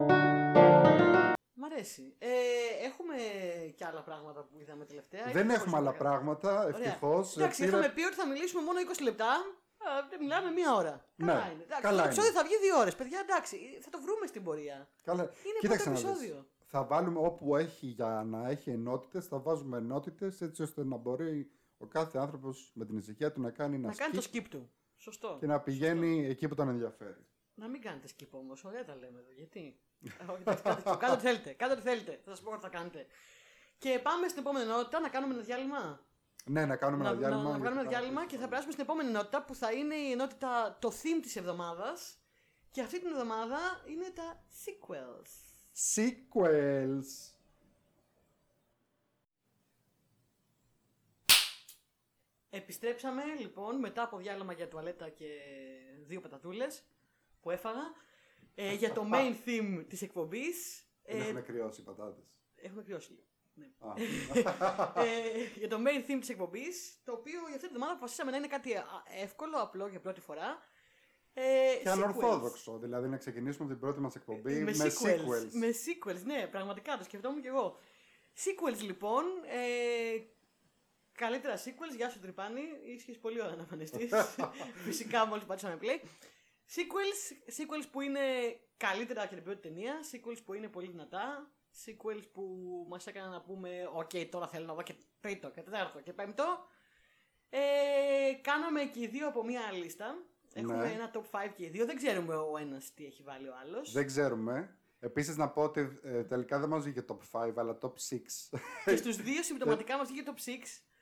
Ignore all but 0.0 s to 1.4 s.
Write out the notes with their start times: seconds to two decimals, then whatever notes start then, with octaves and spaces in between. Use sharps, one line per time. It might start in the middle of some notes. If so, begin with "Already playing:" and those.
Already playing: D3 D#4
0.09 F#4
0.55 D3 F3 A#3 D4
0.85 D#4
0.99 F4
1.14 F#4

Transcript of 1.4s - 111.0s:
Μ' αρέσει. Ε, έχουμε και άλλα πράγματα που είδαμε τελευταία. Δεν Ή έχουμε άλλα χωρίς πράγματα, Ωραία. ευτυχώς. Εντάξει, είχαμε πει ότι θα μιλήσουμε μόνο 20 λεπτά. δεν μιλάμε μία ώρα. Ναι, Καλά είναι. Εντάξει, καλά το είναι. επεισόδιο θα βγει δύο ώρες. Παιδιά, εντάξει, θα το βρούμε στην πορεία. Καλά. Είναι Κοίταξε πρώτο να δεις. επεισόδιο. Θα βάλουμε όπου έχει για να έχει ενότητες, θα βάζουμε ενότητες έτσι ώστε να μπορεί ο κάθε άνθρωπος με την ησυχία του να κάνει ένα Να κάνει το skip skip του. Σωστό. και να πηγαίνει εκεί που τον ενδιαφέρει. Να μην κάνετε skip όμως. Ωραία τα λέμε εδώ. Γιατί; Ε, Όχι, εντάξει, κάντε, κάντε ό,τι θέλετε. Κάντε ό,τι θέλετε. Θα σας πω τι θα κάνετε. Και πάμε στην επόμενη ενότητα να κάνουμε ένα διάλειμμα. Ναι, να κάνουμε Να, ένα διάλειμμα. να, να γιατί κάνουμε ένα θα- διάλειμμα και θα περάσουμε στην επόμενη ενότητα που θα είναι η ενότητα το theme της εβδομάδας και αυτή την εβδομάδα είναι τα sequels. Sequels. Επιστρέψαμε λοιπόν μετά από διάλειμμα για τουαλέτα και δύο πατατούλες που έφαγα ε, για το main theme της εκπομπής. Δεν Ε, έχουν κρυώσει οι πατάτες. έχουμε κρυώσει λίγο. Ναι. Α. ε, για το main theme της εκπομπής, το οποίο για αυτή την εβδομάδα αποφασίσαμε να είναι κάτι α, εύκολο, απλό για πρώτη φορά. Ε, Και sequels. ανορθόδοξο. Δηλαδή να ξεκινήσουμε την πρώτη μας εκπομπή με, με, sequels. sequels. Με sequels, ναι, πραγματικά το σκεφτόμουν κι εγώ. Sequels λοιπόν. Ε, καλύτερα sequels, γεια σου τρυπάνι. Είχες πολύ ώρα να εμφανιστείς. Φυσικά μόλις πατήσαμε play. Sequels, sequels που είναι καλύτερα και την πρώτη ταινία. Sequels που είναι πολύ δυνατά. Sequels που μας έκαναν να πούμε: Οκ, τώρα θέλω να δω και τρίτο και τέταρτο και πέμπτο. Ε, κάναμε και οι δύο από μία λίστα. Έχουμε Ναι. ένα top 5 και οι δύο. Δεν ξέρουμε ο ένας τι έχει βάλει ο άλλος. Δεν ξέρουμε. Επίσης να πω ότι ε, τελικά δεν μας βγήκε top 5, αλλά top 6. και στους δύο συμπτωματικά μας βγήκε top 6.